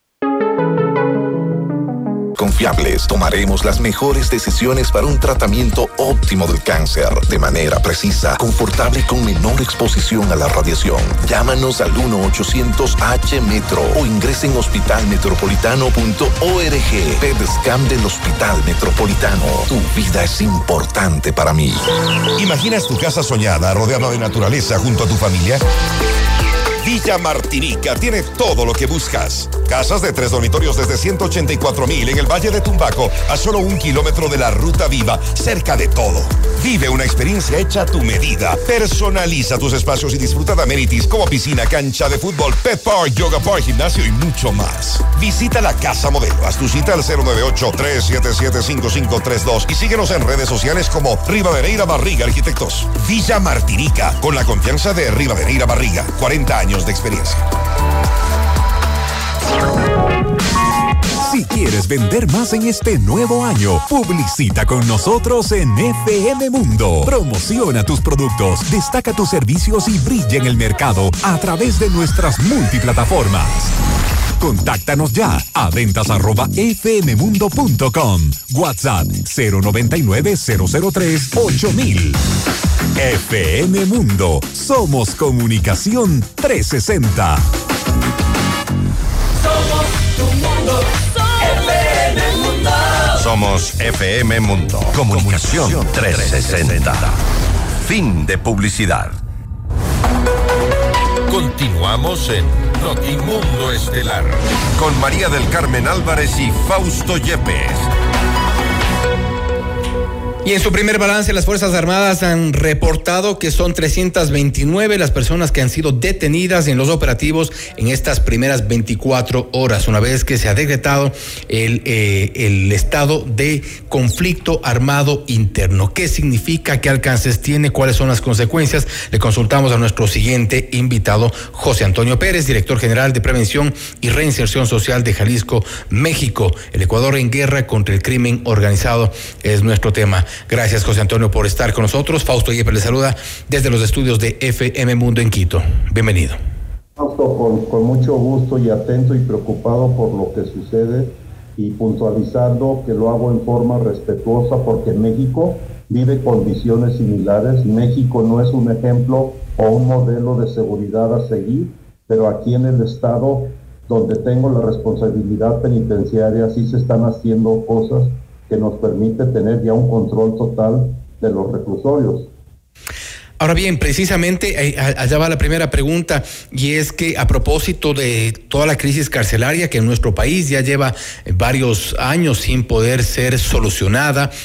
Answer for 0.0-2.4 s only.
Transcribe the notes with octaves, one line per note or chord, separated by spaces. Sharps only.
C#4 G#4
G#3 A4
E3 B4
C#3 A4
C#4 B4
G#3
E3
C#3
D4
B3
G#3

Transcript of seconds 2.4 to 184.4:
confiables, tomaremos las mejores decisiones para un tratamiento óptimo del cáncer, de manera precisa, confortable y con menor exposición a la radiación. Llámanos al 1-800-H-METRO o ingresen en hospitalmetropolitano.org. PED Scan del Hospital Metropolitano. Tu vida es importante para mí. ¿Imaginas tu casa soñada rodeada de naturaleza junto a tu familia? Villa Martinica tiene todo lo que buscas. Casas de tres dormitorios desde 184 mil en el Valle de Tumbaco, a solo un kilómetro de la Ruta Viva, cerca de todo. Vive una experiencia hecha a tu medida. Personaliza tus espacios y disfruta de amenities como piscina, cancha de fútbol, pet park, yoga park, gimnasio y mucho más. Visita la Casa Modelo. Haz tu cita al 098-377-5532 y síguenos en redes sociales como Rivadeneira Barriga Arquitectos. Villa Martinica, con la confianza de Rivadeneira Barriga. 40 años de experiencia. Si quieres vender más en este nuevo año, publicita con nosotros en FM Mundo. Promociona tus productos, destaca tus servicios y brilla en el mercado a través de nuestras multiplataformas. Contáctanos ya a ventas arroba fmmundo.com. WhatsApp 099 003 8000. FM Mundo. Somos comunicación 360. Somos tu mundo. FM Mundo. Somos FM Mundo. Comunicación 360. Fin de publicidad. Continuamos en Notimundo Estelar con María del Carmen Álvarez y Fausto Yepes. Y en su primer balance, las Fuerzas Armadas han reportado que son 329 las personas que han sido detenidas en los operativos en estas primeras 24 horas, una vez que se ha decretado el, eh, el estado de conflicto armado interno. ¿Qué significa? ¿Qué alcances tiene? ¿Cuáles son las consecuencias? Le consultamos a nuestro siguiente invitado, José Antonio Pérez, director general de Prevención y Reinserción Social de Jalisco, México. El Ecuador en guerra contra el crimen organizado es nuestro tema. Gracias, José Antonio, por estar con nosotros. Fausto Yepes le saluda desde los estudios de FM Mundo en Quito. Bienvenido. Fausto, con, con mucho gusto y atento y preocupado por lo que sucede y puntualizando que lo hago en forma respetuosa porque México vive condiciones similares. México no es un ejemplo o un modelo de seguridad a seguir, pero aquí en el Estado, donde tengo la responsabilidad penitenciaria, sí se están haciendo cosas que nos permite tener ya un control total de los reclusorios. Ahora bien, precisamente eh, allá va la primera pregunta y es que a propósito de toda la crisis carcelaria que en nuestro país ya lleva varios años sin poder ser solucionada,